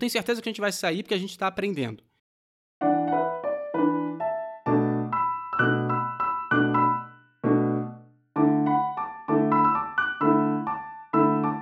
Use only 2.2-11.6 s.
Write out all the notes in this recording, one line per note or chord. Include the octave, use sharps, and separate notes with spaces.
E3 D4 D5 F#5
F#5
B4 E5
D5
E3 D4 B4
E5 A5
B2 A3 D4 A5 D6
B5 E6
E6
B2 A3 D4 D6 F#6
B5 E6
B5 E6
B2 A3 D4 D6 F#6
B5 E6
B2 A3 D4
D3 A3 E4 A5 D6
F#5 B5
A5 D6
D3 A3 E4 A5 D6
B5 E6
E6
A5 D6
D6 F#6
D3 A3 E4 B5 E6
A5 D6
D3 A3 E4 B5 E6
A5 D6